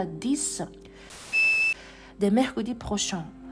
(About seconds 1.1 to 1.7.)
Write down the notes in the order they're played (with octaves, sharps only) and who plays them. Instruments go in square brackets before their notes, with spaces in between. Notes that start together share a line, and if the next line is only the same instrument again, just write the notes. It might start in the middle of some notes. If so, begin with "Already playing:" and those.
[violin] E7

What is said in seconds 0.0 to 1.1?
à 10